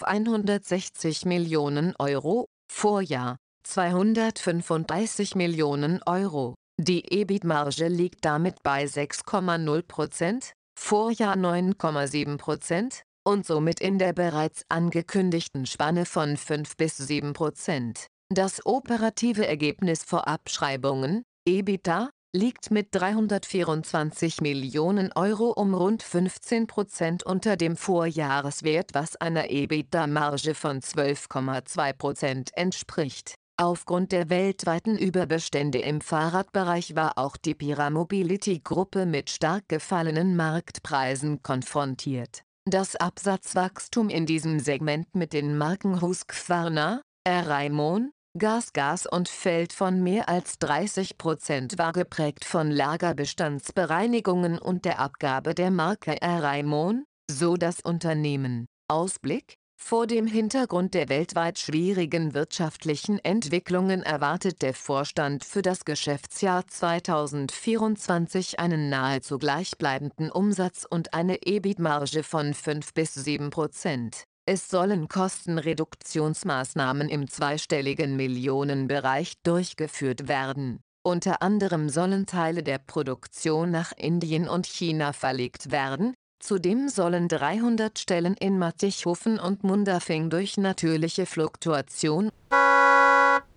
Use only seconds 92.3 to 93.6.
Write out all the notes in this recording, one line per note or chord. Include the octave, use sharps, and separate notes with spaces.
C#4 B4